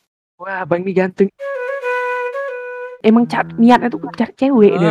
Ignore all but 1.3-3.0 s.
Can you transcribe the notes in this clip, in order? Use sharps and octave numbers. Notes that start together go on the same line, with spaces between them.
C#5
B4
C#5
B4
C#5
B4